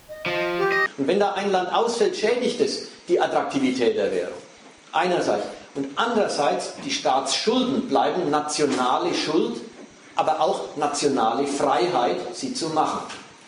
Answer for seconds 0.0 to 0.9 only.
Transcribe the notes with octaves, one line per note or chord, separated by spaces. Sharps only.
D#5
F3 D#5
G4
D#5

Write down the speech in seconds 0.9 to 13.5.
Und wenn da ein Land ausfällt, schädigt es die Attraktivität der Währung. Einerseits. Und andererseits, die Staatsschulden bleiben nationale Schuld, aber auch nationale Freiheit, sie zu machen.